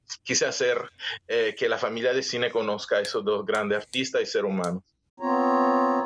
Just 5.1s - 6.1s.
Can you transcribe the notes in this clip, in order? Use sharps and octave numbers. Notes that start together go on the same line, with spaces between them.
B3 C4 F4 C#5 A#5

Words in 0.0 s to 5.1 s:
quise hacer eh, que la familia de cine conozca a esos dos grandes artistas y seres humanos.